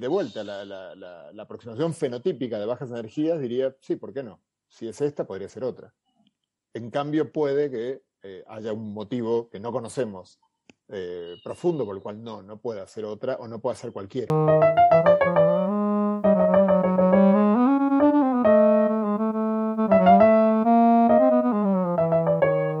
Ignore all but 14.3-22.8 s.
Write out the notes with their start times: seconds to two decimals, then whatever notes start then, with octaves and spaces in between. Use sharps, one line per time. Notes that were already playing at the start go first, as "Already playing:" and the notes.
Already playing: D#3
14.48 D#5
14.62 E5
14.77 F5
14.91 E3 E5
15.03 F3 D5
15.21 C#5
15.25 F3
15.36 E3 D5
15.47 F3
15.58 F#3
15.69 G#3
16.23 G3 D#5
16.35 F#3
16.39 D#5
16.46 F#3
16.54 D5
16.57 G3
16.68 F#3 D5
16.83 F#3 C#5
16.98 F#3 C#5
17.12 G3 C#5
17.35 G#3
17.56 B3
17.68 C#4
17.79 C#4
17.90 C#4
18.00 D4 D5
18.11 D4
18.22 C4
18.33 B3
18.44 A3 D#5
18.88 A3
19.04 G#3
19.18 A3
19.32 A3
19.77 A3
19.88 G3 E5
19.98 F#3
20.06 F5
20.10 G3
20.20 A3 E5
20.65 A#3
21.09 A#3 D#5
21.20 C4
21.31 B3
21.42 B3
21.53 G#3
21.64 G3
21.75 F#3
21.86 F3
21.97 E3 E5
22.12 E5
22.27 D5
22.41 D#3 C#5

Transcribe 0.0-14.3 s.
de vuelta, la, la, aproximación fenotípica de bajas energías diría, sí, ¿por qué no? Si es esta, podría ser otra. En cambio, puede que eh, haya un motivo que no conocemos eh, profundo por el cual no, no pueda ser otra o no pueda ser cualquier